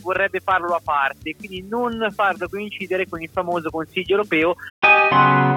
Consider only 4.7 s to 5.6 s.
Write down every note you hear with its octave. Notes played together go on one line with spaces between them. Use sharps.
G4 D#5 G#5
C#3 F#3 B3 F#5 C6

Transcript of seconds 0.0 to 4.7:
vorrebbe farlo a parte, quindi non farlo coincidere con il famoso Consiglio europeo